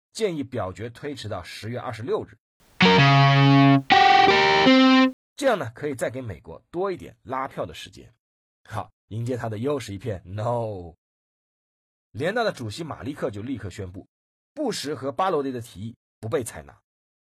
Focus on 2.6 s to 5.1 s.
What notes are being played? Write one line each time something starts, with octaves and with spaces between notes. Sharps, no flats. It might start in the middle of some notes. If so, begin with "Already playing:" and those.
F#3 A#4
C#3
F#4 G4
G4 A#4
C4